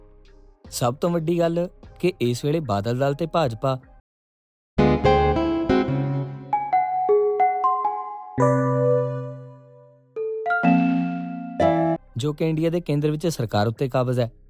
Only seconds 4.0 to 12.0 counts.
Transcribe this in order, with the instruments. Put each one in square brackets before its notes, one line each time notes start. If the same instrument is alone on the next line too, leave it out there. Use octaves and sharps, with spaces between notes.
[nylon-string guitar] D2 D3 G#3 B3 F4 G#4
D2 G#4 C5 G5
E4
G#3 C4 F#4
C#3
[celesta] G#5
F#5
G#4
F#5
C6
G#5
[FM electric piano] C3 B4 D5
[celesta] A4
F5 F6
[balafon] F3 A#3 C4 [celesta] F5 E7
[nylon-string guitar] E3 E4 D5 [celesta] F5